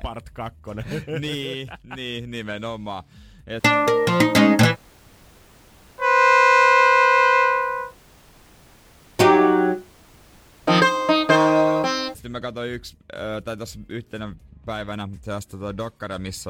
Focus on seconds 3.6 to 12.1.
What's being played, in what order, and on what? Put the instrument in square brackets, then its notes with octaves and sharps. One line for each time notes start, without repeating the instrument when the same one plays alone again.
[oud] D4
A#4
F3
D#4
G#3 C#4 D#4
A2 E3
[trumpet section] B4 C5
[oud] F#3 D#4 G4
[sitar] D#3 F3 C4
C5
D#4
D#3 C5
C4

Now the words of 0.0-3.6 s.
Part 2. niin, niin, nimenomaan. Ja